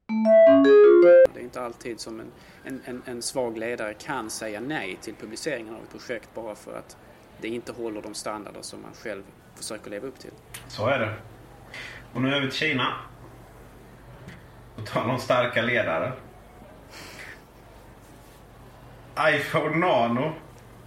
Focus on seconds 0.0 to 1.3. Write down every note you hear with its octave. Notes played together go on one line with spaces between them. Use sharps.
A3
E5
C#4
G#4
F4
C5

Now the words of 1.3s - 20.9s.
Och det är inte alltid som en, en, en, svag ledare kan säga nej till publiceringen av ett projekt bara för att det inte håller de standarder som man själv försöker leva upp till. Så är det. Och nu över till Kina. Tal om starka ledare. iPhone Nano.